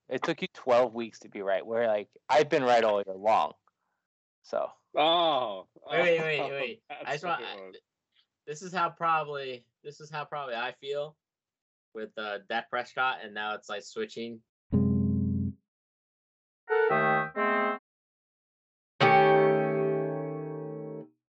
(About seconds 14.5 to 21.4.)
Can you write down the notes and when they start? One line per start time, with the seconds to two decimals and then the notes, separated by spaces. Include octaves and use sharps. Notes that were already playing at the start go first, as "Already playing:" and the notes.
14.72 F#2 C3 G#3
16.70 A4 A#4 F#5
16.90 D#2 D#3 A3 E5 G5 D#6
17.36 G#3 A3 B3 C4
19.01 D#3 A3 C#4 G4